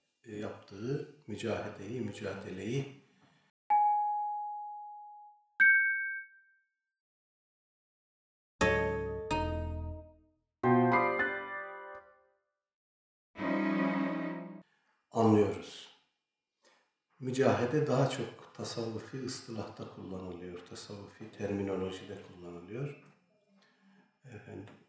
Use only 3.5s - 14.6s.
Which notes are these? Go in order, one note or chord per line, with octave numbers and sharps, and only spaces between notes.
G#5
G6 C#7
C#2 G#2 F#3 A4 C#5 D#5
E1 D#4
B2 F3 C5 G5
G3 D5 B5 D#6 C7
F#6 A6
F3 G3 C#4 D#4 E4